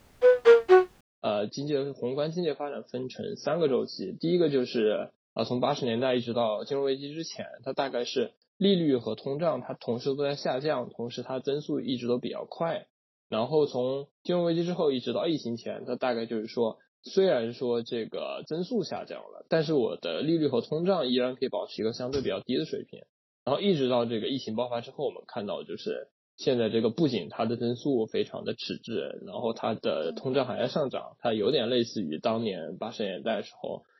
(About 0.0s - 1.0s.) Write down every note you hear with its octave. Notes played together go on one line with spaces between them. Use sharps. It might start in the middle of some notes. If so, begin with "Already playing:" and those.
B4
A#4
F#4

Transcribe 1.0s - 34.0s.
呃经济宏观经济发展分成三个周期。第一个就是啊，从八十年代一直到金融危机之前，它大概是利率和通胀它同时都在下降，同时它增速一直都比较快。然后从金融危机之后一直到疫情前，它大概就是说，虽然说这个增速下降了，但是我的利率和通胀依然可以保持一个相对比较低的水平。然后一直到这个疫情爆发之后，我们看到就是。现在这个不仅它的增速非常的迟滞，然后它的通胀还在上涨，它有点类似于当年八十年代时候，